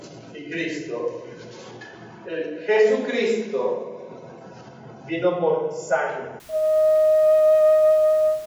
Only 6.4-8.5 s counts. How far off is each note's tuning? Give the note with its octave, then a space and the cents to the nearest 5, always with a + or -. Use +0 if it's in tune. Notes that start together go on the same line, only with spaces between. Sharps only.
D#5 +0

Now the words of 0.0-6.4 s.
y Cristo. El Jesucristo vino por sangre.